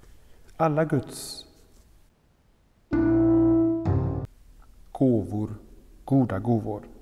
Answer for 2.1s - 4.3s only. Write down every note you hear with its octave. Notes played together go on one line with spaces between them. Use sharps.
A#1 D4 E4
A1 F#2 C3